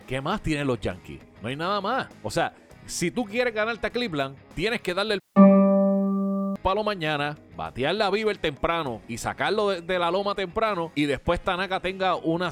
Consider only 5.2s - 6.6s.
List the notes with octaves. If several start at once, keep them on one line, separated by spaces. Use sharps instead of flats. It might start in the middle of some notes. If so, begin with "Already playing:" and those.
G3 G4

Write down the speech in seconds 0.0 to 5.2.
¿qué más tienen los Yankees? No hay nada más. O sea, si tú quieres ganarte a Cleveland, tienes que darle el